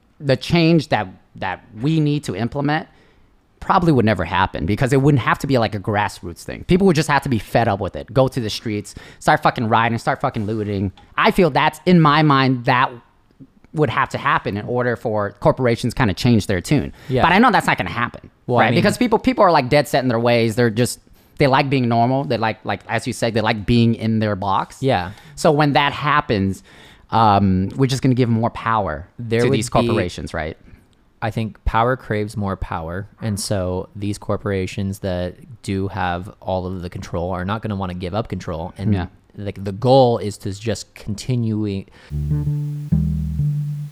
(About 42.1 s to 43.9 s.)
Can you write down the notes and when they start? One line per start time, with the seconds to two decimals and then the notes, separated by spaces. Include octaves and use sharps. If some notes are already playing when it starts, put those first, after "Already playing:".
Already playing: D2
42.31 D3
42.46 D3
42.92 D2 D#3 G3
43.39 D3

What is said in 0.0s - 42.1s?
the change that that we need to implement probably would never happen because it wouldn't have to be like a grassroots thing. People would just have to be fed up with it. Go to the streets, start fucking rioting, start fucking looting. I feel that's in my mind that would have to happen in order for corporations kind of change their tune. Yeah. But I know that's not going to happen. Well, I right? mean- because people people are like dead set in their ways. They're just they like being normal. They like like as you said, they like being in their box. Yeah. So when that happens, um, we're just going to give more power There to these be- corporations, right? I think power craves more power, and so these corporations that do have all of the control are not going to want to give up control. And Yeah. like the goal is to just continuing,